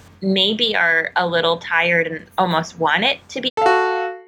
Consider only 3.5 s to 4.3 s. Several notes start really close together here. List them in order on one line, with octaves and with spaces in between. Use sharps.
A4 F5 F#4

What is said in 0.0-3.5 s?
maybe are a little tired and almost want it to be.